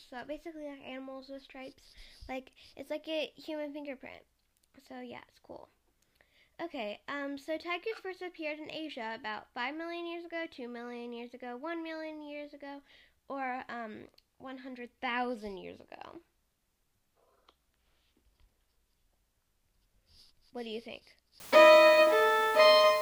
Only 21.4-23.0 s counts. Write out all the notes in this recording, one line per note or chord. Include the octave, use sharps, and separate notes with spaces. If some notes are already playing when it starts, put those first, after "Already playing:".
E4 D#5
A4
D#5 C6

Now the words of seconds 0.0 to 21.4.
So basically, like animals with stripes, like it's like a human fingerprint. So yeah, it's cool. Okay, um, so tigers first appeared in Asia about five million years ago, two million years ago, one million years ago, or um, one hundred thousand years ago. What do you think?